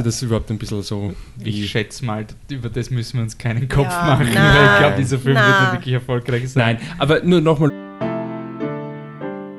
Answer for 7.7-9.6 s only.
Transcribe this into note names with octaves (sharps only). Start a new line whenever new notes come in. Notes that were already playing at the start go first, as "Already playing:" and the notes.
Already playing: G3 D4
C3 F3 A3 E4 A4
D3 A3 D4 A4
G3 D4 G4 C5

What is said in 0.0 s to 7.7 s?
sie das überhaupt ein bisschen so. Wie ich schätze mal, über das müssen wir uns keinen Kopf ja, machen, na, weil ich glaube, dieser Film na. wird nicht wirklich erfolgreich sein. Nein, aber nur nochmal,